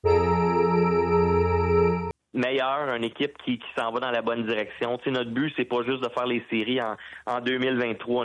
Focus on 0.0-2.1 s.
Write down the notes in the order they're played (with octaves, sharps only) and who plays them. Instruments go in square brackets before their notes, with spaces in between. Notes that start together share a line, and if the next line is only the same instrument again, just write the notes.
[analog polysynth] F2 G#4 A4 A#5 E6 D7